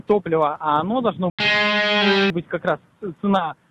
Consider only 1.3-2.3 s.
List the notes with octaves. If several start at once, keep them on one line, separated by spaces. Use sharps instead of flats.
G#3
G3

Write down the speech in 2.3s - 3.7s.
быть как раз цена